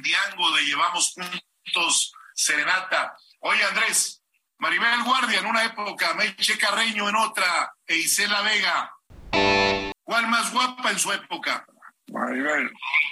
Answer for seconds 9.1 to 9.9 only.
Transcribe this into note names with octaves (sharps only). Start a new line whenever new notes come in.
G2 E4 A4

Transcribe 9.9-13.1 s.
¿Cuál más guapa en su época? Maribel.